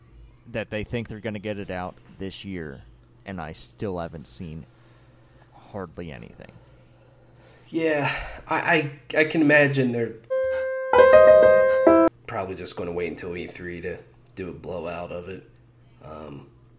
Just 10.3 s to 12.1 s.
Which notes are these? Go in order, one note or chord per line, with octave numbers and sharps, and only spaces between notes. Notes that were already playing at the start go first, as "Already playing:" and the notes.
Already playing: C5
B4
C5
D#5
D#5
C5
E4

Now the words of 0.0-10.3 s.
that they think they're going to get it out this year, and I still haven't seen hardly anything. Yeah, I, I I can imagine they're